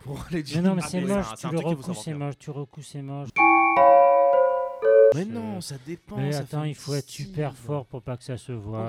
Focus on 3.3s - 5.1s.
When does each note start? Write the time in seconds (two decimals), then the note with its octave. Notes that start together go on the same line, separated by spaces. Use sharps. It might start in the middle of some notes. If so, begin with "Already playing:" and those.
3.36 E4 G5 G#5 C#6 C#7 D7
3.77 C#5 F5 B5
4.33 C5
4.82 A4 C#5